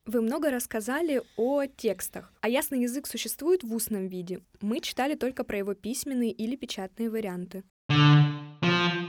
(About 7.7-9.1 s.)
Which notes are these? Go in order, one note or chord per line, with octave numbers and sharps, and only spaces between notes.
D3
F3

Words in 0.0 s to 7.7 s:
Вы много рассказали о текстах. А ясный язык существует в устном виде. Мы читали только про его письменные или печатные варианты.